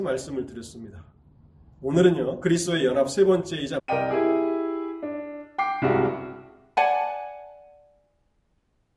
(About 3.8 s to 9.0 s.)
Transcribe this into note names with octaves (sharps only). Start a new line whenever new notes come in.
C2 A#4 D5 D#5 G5 D#7
E4 G4 G#4
D4
G5 D6 C7
C2 G2 G#3 F#4 G4
D5 F#5 G#5 A5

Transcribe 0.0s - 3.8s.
말씀을 드렸습니다. 오늘은요, 그리스도의 연합 세 번째이자